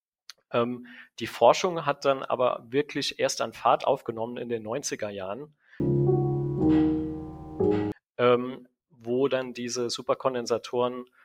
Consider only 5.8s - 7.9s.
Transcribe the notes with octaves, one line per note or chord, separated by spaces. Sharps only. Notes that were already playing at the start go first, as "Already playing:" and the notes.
Already playing: D#2 C#3 F3 G#3
F#4
D#2 D#3 F#3
G#2 F#3 G#4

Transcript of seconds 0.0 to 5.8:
Ähm, die Forschung hat dann aber wirklich erst an Fahrt aufgenommen in den 90er Jahren,